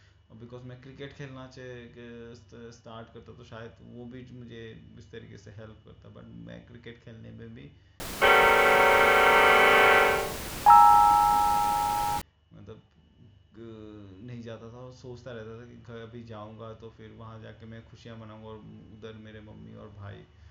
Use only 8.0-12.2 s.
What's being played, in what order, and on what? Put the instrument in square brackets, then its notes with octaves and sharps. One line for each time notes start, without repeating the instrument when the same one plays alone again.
[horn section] D#3 F#3 G3 A3 B3 C#4
[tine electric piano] G#5 A#5 E6